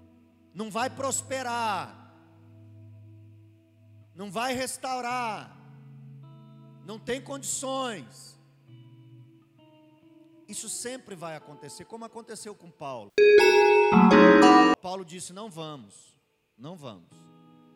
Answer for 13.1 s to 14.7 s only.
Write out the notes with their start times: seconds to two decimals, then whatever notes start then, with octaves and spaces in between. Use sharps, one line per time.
13.18 G#4
13.38 F#4 G#4 G#5 A#5 E7
13.92 F#3 A3 A#3
14.11 C4 D#4 E4 G#4 C#5
14.42 A#4 F#5 B5 D6